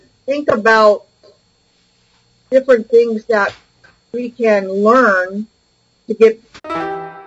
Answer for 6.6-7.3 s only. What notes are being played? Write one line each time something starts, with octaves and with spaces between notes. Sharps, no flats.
D#4
E4
E3
G4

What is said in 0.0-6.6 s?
think about different things that we can learn to get